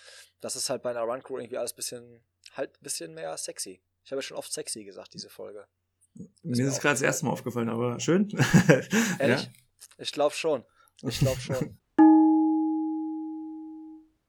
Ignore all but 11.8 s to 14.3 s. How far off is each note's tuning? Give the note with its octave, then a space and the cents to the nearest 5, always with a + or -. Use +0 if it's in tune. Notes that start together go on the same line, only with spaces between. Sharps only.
D#4 +20 G#5 +0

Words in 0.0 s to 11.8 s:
das ist halt bei einer Run Crew irgendwie alles bisschen, halt ein bisschen mehr sexy. Ich habe ja schon oft sexy gesagt, diese Folge. Mir ist es gerade das erste Mal aufgefallen, aber schön. Ehrlich? Ich glaube schon. Ich glaube schon.